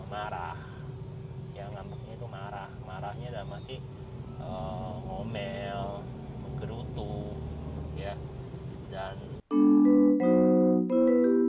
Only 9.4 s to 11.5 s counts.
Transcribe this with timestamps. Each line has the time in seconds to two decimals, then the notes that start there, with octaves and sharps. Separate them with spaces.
9.51 G#3 B3 D4 A4
9.85 B4
10.20 F#3 B3 D#4 F#4 C5
10.90 B3 E4 C5
11.07 B4
11.24 G4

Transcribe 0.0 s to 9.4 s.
marah. Yang ngambeknya itu marah. Marahnya dalam arti uh, ngomel gerutu ya. Dan